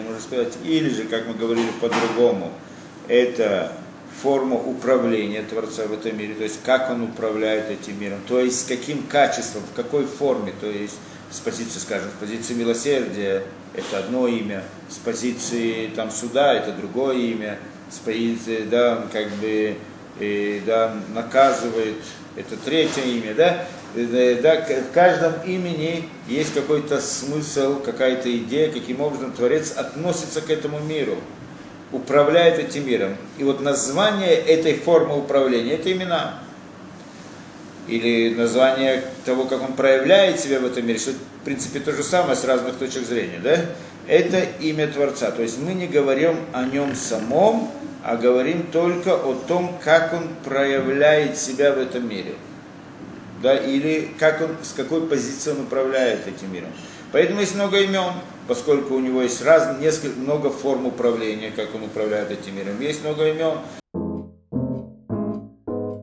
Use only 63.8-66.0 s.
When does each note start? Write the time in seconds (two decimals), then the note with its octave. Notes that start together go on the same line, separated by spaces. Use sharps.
63.94 F2 E3 G#3
64.52 F1 E2 C3
65.10 A1 A2 G#3
65.67 G#2 G#3 B3